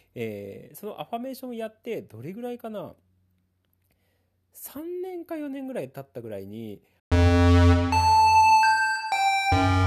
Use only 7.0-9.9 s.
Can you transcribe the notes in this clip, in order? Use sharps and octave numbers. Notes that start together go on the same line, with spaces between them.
F2
A5
G6
G5
F#2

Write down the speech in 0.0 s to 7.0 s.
えー、そのアファメーションをやって、どれぐらいかな 3年か4年ぐらい経ったぐらいに、